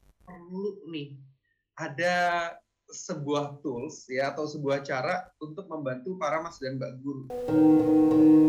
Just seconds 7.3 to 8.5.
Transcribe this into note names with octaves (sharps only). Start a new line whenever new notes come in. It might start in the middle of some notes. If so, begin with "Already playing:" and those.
Already playing: B3
D#3
D#3
D#3